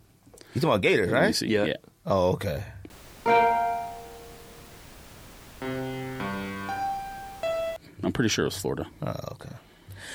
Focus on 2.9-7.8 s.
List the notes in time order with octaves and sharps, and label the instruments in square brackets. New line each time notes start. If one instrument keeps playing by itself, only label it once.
[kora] A#4 F5 G5
[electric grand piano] C3
G2
G5
E5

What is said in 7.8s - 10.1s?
I'm pretty sure it was Florida. Oh okay.